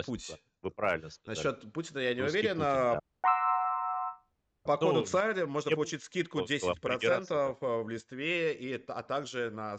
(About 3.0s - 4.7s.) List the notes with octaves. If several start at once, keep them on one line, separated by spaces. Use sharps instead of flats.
F#5 A#5 C6 D6 E6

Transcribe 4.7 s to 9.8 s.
По коду Ну, можно получить скидку русского 10% придираться, в листве, и, а также на